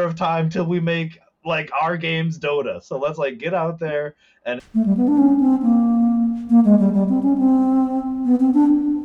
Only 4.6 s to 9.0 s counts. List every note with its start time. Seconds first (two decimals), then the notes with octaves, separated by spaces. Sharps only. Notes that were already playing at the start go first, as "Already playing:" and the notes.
4.74 A3
4.86 G3
4.97 B3
5.08 D4
5.18 C#4
5.40 C4
5.62 A#3
6.50 A#3
6.65 G#3
6.79 G3
6.93 G3
7.09 C4
7.23 C#4
7.38 C4
8.25 B3
8.40 C4
8.54 D4